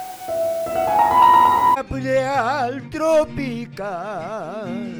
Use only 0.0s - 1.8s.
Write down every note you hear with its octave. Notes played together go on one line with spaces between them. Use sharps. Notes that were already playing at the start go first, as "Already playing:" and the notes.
Already playing: F#5
E5
E5
F#5
G#5
A#5
B5
A#5
A#5
A#5
B5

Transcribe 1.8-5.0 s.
al tropical,